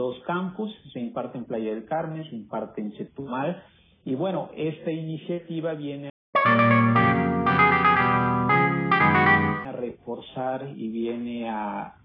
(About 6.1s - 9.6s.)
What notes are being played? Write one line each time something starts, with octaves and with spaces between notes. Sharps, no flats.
C#5
A#2 G3 A#3 D5
D5
C#5
F2 C#3 F#3 A#3 G4
F2 C#3 F#3 B3 G4
G#4
G4
G#4
E2 B2 G3 B3 G4
C#2 C#3 F3 G#4
G4
F#2 D#3 G#3 B3 G#4
F#4
G4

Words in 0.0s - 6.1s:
dos campus, se imparte en Playa del Carmen, se imparte en Chetumal y bueno, esta iniciativa viene